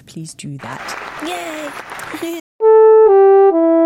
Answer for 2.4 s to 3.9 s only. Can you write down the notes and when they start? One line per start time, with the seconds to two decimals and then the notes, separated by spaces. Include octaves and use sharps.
2.62 A4
3.08 G4
3.53 E4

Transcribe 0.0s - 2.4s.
So please do that. Yay.